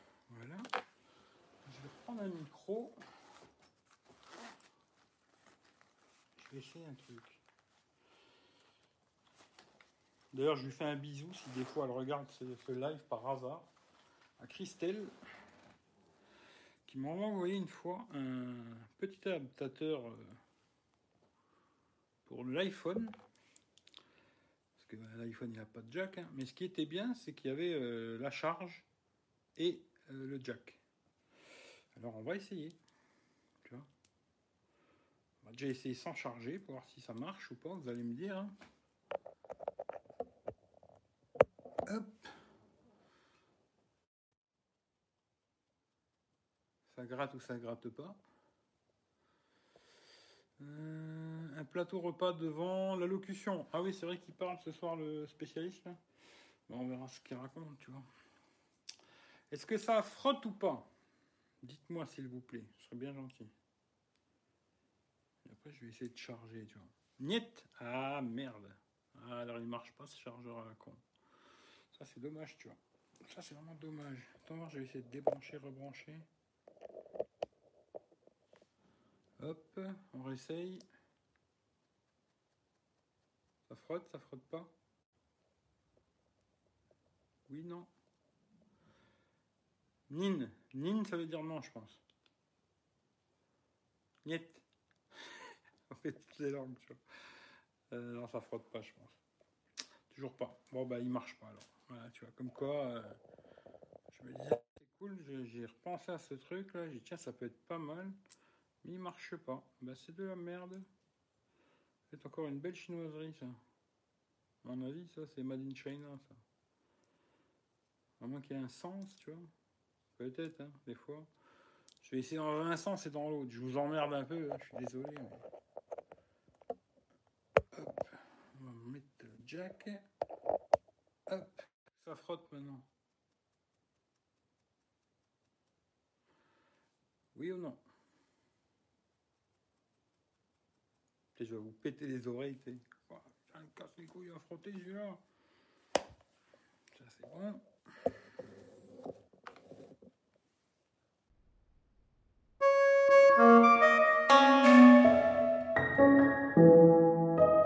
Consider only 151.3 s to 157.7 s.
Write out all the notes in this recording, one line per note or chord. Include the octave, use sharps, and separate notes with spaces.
C#5
C#5
A#3
D6
D#5
C4 C#4
B3 D5
E5
A#6
C#4
G#6
E3
D#5